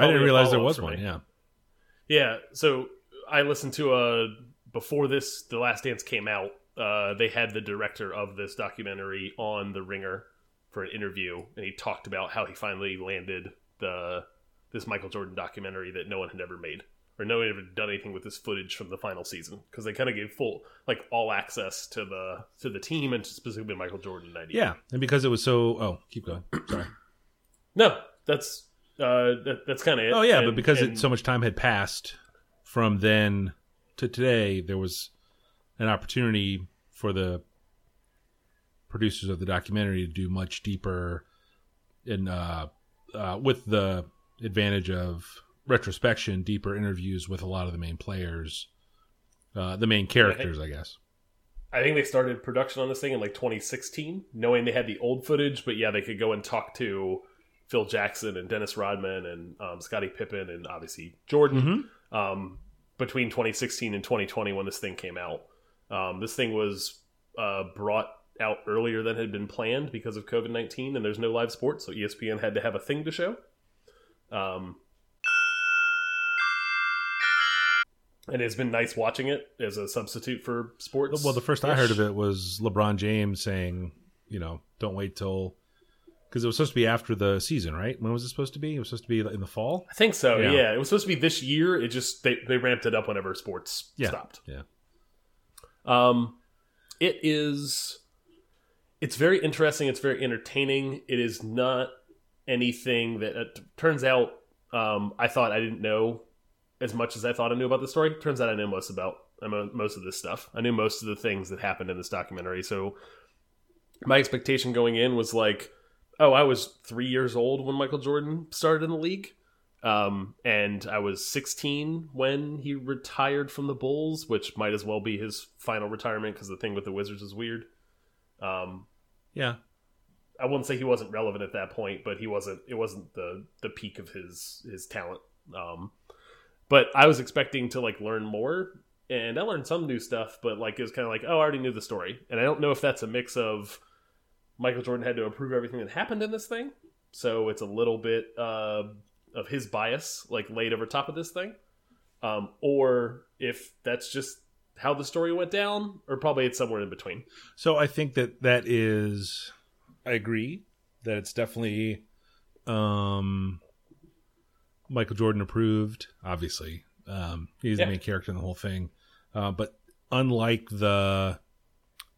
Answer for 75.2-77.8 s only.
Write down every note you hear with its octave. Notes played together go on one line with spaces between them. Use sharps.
F6 F#6 E7
D6 G6 C7
F6 F#6 A6 A#6 D7
E6 G#6 C7 F#7